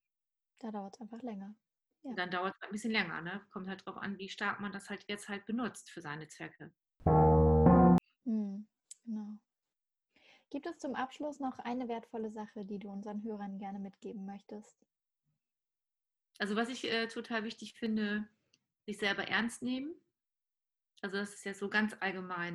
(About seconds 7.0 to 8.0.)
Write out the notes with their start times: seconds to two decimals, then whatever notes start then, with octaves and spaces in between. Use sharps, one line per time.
7.06 D#2
7.66 F3 B3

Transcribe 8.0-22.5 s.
Mhm, genau. Gibt es zum Abschluss noch eine wertvolle Sache, die du unseren Hörern gerne mitgeben möchtest? Also was ich äh, total wichtig finde, sich selber ernst nehmen. Also das ist ja so ganz allgemein.